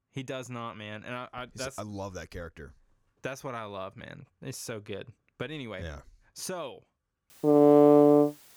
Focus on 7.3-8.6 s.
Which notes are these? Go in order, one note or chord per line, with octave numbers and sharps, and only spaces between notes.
D3